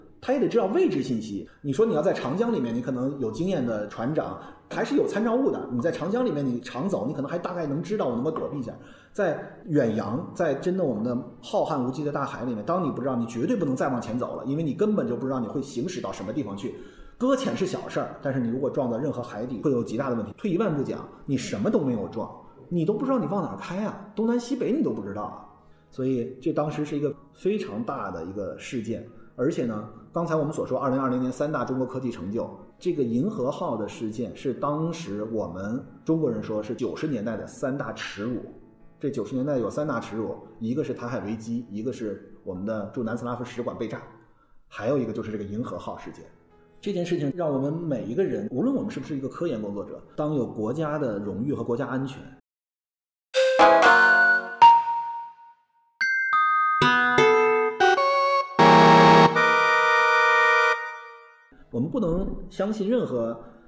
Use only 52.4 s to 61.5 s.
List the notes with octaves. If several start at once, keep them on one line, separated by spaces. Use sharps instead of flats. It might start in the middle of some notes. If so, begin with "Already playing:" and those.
C5
E3 G#3 C#4
F#3 A#3 F4 F#6
A#5
G6 C7
D#6
B3
A4 C7
F#4 G4
C#5
E3 G3 A#3 G#4 A#4 C#5
A#4 B4 D#5 D6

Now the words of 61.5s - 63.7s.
我们不能相信任何